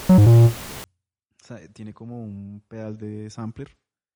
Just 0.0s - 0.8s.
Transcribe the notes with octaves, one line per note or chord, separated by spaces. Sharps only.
F#3
G#2
A#2